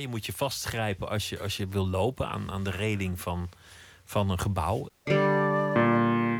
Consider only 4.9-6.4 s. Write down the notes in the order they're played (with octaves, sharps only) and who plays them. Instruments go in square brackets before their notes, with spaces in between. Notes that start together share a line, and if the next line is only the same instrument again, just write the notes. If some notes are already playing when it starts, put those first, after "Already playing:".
[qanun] D3 G3 [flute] D5
[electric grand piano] A#2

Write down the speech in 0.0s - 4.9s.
Je moet je vastgrijpen als je, als je wil lopen aan, aan de reling van, van een gebouw.